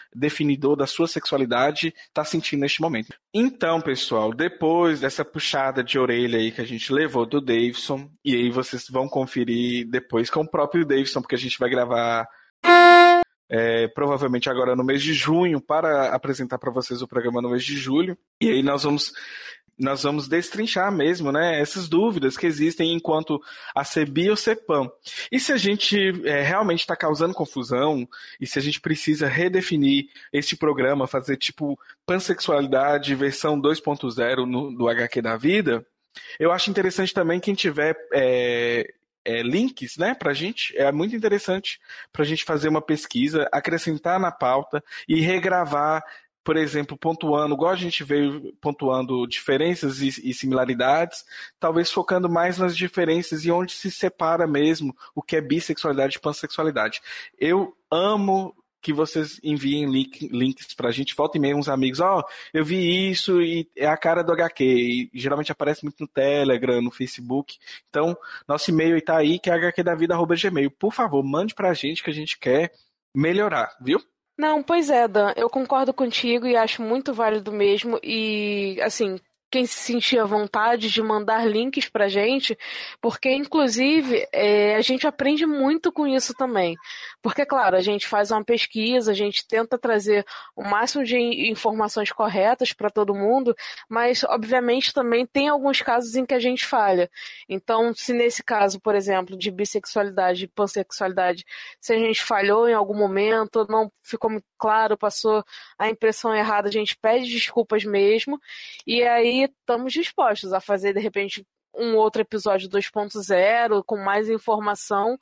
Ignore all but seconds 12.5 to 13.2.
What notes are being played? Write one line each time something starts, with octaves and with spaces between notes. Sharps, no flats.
F4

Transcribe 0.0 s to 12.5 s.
definidor da sua sexualidade, está sentindo neste momento. Então, pessoal, depois dessa puxada de orelha aí que a gente levou do Davidson, e aí vocês vão conferir depois com o próprio Davidson, porque a gente vai gravar